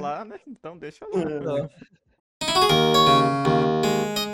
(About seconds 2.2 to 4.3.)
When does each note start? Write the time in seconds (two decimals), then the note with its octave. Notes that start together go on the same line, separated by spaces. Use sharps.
2.41 D#4
2.48 E4
2.55 F#4
2.62 G#4
2.70 D#2 A#4
2.94 C#5
3.07 C#3
3.45 D#2
3.83 G#3
4.16 D#5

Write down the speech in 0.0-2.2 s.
lá, né? Então deixa lá. Não,